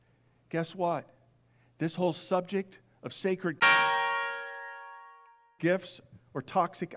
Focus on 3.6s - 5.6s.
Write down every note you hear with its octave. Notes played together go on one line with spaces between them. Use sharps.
A#4 C#5 G5